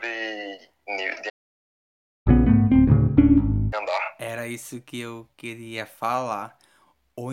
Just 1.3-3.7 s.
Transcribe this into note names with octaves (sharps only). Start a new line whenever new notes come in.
A#1 A#2 C#3 B3
G#2 A3 B3
D1 C4
D2 A2 C#3
D1 A2 C#4 D4
G#1